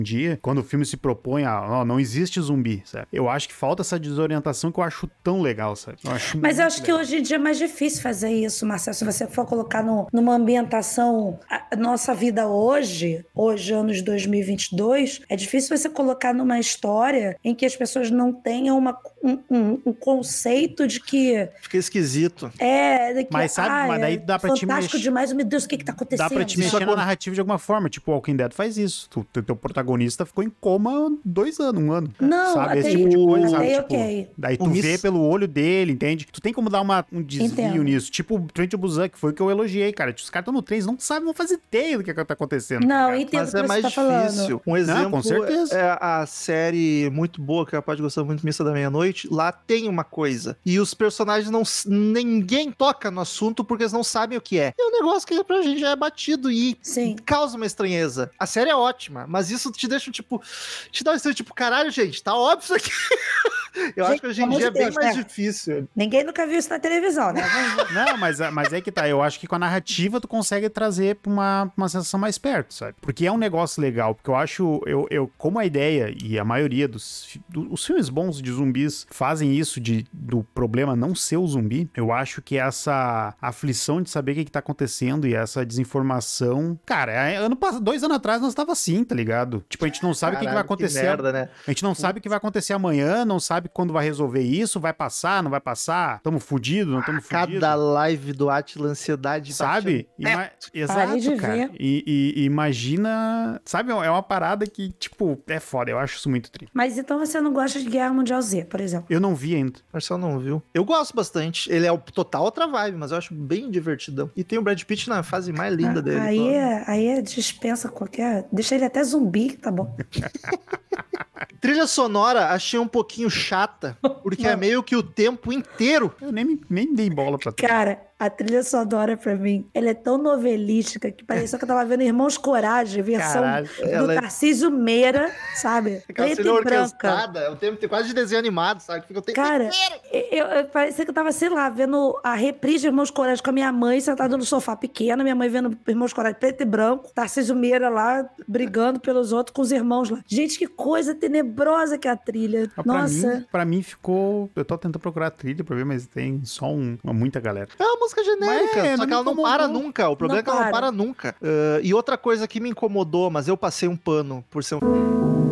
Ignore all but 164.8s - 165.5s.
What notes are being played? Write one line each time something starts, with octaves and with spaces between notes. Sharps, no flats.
E2 A3 B3
C3 D#3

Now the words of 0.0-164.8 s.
dia, quando o filme se propõe a, não existe zumbi, sabe? Eu acho que falta essa desorientação que eu acho tão legal, sabe? Eu Mas eu acho que legal. hoje em dia é mais difícil fazer isso, Marcelo. Se você for colocar no- numa ambientação. nossa vida hoje, hoje, anos 2022, é difícil você colocar numa história em que as pessoas não tenham uma, um, um- um conceito de que Fica esquisito. é. de que, Mas sabe, ah, mas daí é dá pra te fantástico mexer- demais, meu Deus, o que que tá acontecendo? Dá pra te Isso mexer na narrativa de alguma forma. Tipo, o Walking Dead faz isso. Tu, teu, teu protagonista ficou em coma dois anos, um ano. Não, sabe? Esse tipo de coisa, sabe? Tipo, ok. Daí tu vê pelo olho dele, entende? Tu tem como dar uma, um desvio Entendo. nisso. Tipo, Trent Busan, que foi o que eu elogiei, cara. Os caras estão no trem, eles não sabem, não fazem ideia do que, que tá acontecendo. Não, cara. entendo Mas é você mais tá falando. difícil. Um exemplo com certeza. é a série muito boa, que é a parte gostou muito Missa da Meia-Noite. Lá tem uma coisa. E os personagens não. Ninguém toca no assunto porque eles não sabem o que é. É um negócio que pra gente já é batido e Sim. causa uma estranheza. A série é ótima, mas isso te deixa, tipo. Te dá um estranho, tipo, caralho, gente, tá óbvio isso aqui. Eu acho Gente, que hoje em dia é bem Deus, mais né? difícil. Ninguém nunca viu isso na televisão, né? Não, mas, mas é que tá. Eu acho que com a narrativa tu consegue trazer pra uma, uma sensação mais perto, sabe? Porque é um negócio legal. Porque eu acho, eu, eu como a ideia e a maioria dos os filmes bons de zumbis fazem isso de, do problema não ser o zumbi, eu acho que essa aflição de saber o que, que tá acontecendo e essa desinformação. Cara, é, ano dois anos atrás nós tava assim, tá ligado? Tipo, a gente não sabe o que, que vai acontecer. merda, né? A gente não sabe o que vai acontecer amanhã, não sabe quando vai resolver isso, vai passar, não vai passar, tamo fudido, não tamo fudido. Cada live do Atila, ansiedade. Sabe? batendo. Ima- Exato, de cara. E, e- imagina. Sabe, é uma parada que, tipo, é foda. Eu acho isso muito triste. Mas então você não gosta de Guerra Mundial Z, por exemplo. Eu não vi ainda. Marcelo não viu. Eu gosto bastante. Ele é o total outra vibe, mas eu acho bem divertidão. E tem o Brad Pitt na fase mais linda Ah, dele. aí, é, aí é dispensa qualquer. Deixa ele até zumbi, tá bom. Trilha sonora achei um pouquinho chata, porque é meio que o tempo inteiro. Eu nem, nem dei bola pra tu. Cara, a trilha sonora pra mim, ela é tão novelística que parecia que eu tava vendo Irmãos Coragem, versão Caralho. do é- Tarcísio Meira, sabe? Aquela Preta e branca. orquestrada, é o tempo tem quase de desenho animado, sabe? Fica o tempo Cara, eu, eu parecia que eu tava, sei lá, vendo a reprise de Irmãos Coragem com a minha mãe sentada no sofá pequena, minha mãe vendo Irmãos Coragem preto e branco, Tarcísio Meira lá brigando pelos outros com os irmãos lá. Gente, que coisa tenebrosa que é a trilha. Mas Pra Nossa. mim, pra mim ficou. Eu tô tentando procurar a trilha pra ver, mas tem só um, muita galera. É uma música genérica, Mas, só que ela não para nunca. O problema Não é que ela não para. para nunca. Ah, e outra coisa que me incomodou, mas eu passei um pano por ser um